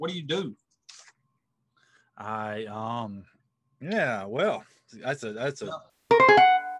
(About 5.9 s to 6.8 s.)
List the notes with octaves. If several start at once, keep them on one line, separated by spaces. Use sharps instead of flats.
A#4
C5
G#4
F#5